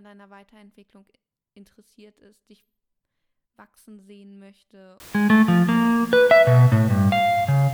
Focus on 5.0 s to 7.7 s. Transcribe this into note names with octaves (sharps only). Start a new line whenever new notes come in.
G#3
A3
F3
A#3
B4
E5
B2
A2
G2
F5
C#3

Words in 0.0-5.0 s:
deiner Weiterentwicklung interessiert ist, dich wachsen sehen möchte